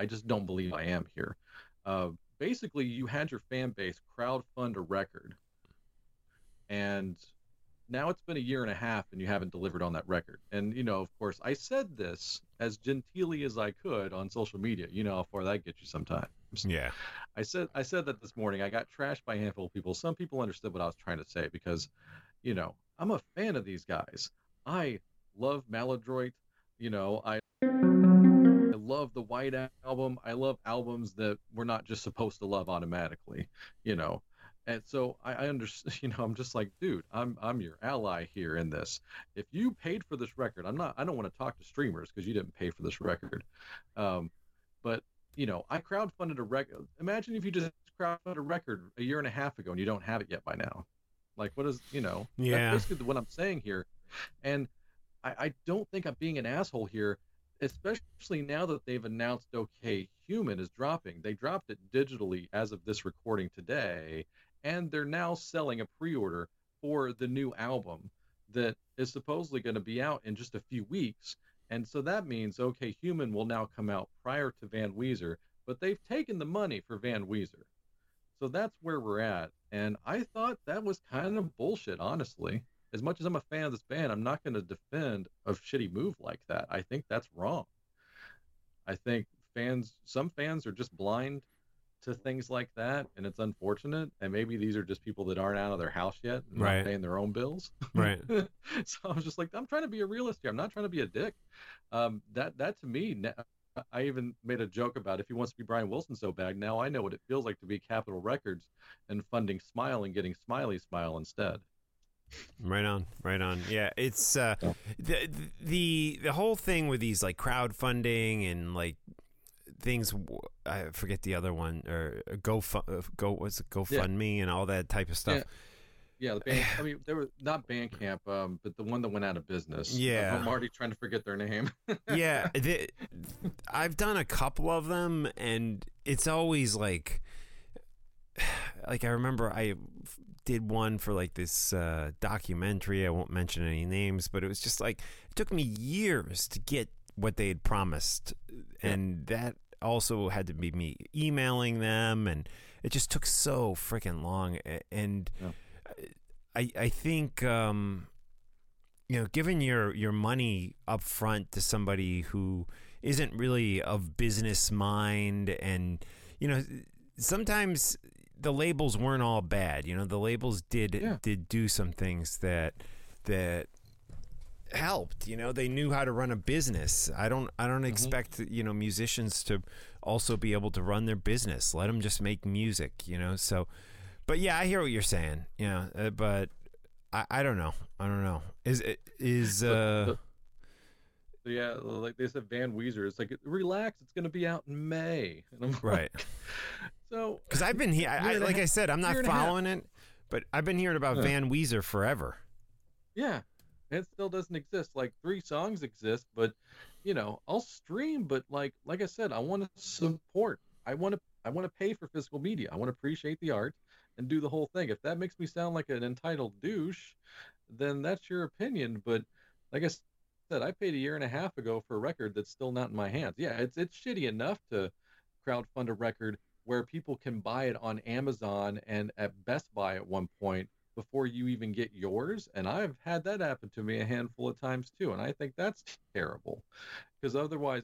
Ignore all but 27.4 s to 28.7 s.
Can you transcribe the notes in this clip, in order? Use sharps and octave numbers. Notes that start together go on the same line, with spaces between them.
C4
F#3
F#3
C4
A#3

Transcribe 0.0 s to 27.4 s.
I just don't believe I am here. Uh, basically, you had your fan base crowd fund a record, and now it's been a year and a half and you haven't delivered on that record. And you know, of course, I said this as genteelly as I could on social media. You know how far that gets you sometimes. Yeah. I said I said that this morning. I got trashed by a handful of people. Some people understood what I was trying to say because, you know, I'm a fan of these guys. I love Maladroit. You know, I